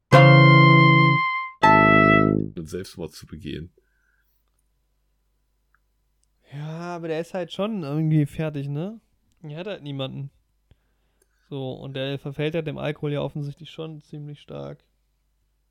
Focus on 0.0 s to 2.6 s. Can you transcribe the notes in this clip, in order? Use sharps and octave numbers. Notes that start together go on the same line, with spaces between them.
C#3 E3 C5 F5 C6
G#1 E5 A5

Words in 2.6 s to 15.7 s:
einen Selbstmord zu begehen. Ja, aber der ist halt schon irgendwie fertig, ne? Er hat halt niemanden. So, und der verfällt ja dem Alkohol ja offensichtlich schon ziemlich stark.